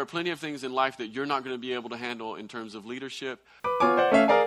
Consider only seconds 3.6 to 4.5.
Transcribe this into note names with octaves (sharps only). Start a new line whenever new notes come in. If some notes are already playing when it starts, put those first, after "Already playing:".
B4 D6
B3 F4 C#5 G#5 D6
C5 D5 F#5
A3 C#4 E5 F5
G#4 A#4 D5 F5 G#5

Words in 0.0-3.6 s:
plenty of things in life that you're not going to be able to handle in terms of leadership.